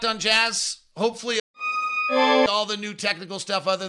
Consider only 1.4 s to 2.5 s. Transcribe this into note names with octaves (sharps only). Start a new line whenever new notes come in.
D#6
C4 A4 D5 C6 D6 G#6